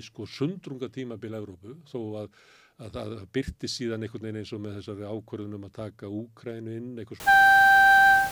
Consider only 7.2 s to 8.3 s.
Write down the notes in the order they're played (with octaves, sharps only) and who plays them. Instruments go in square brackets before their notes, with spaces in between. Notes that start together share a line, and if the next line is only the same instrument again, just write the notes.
[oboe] G5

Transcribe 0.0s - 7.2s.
sko sundrunga tímabil Európu þó að að það byrti síðan einhvern veginn eins og með þessari ákvörðunum að taka Úkrænu inn, eitthvað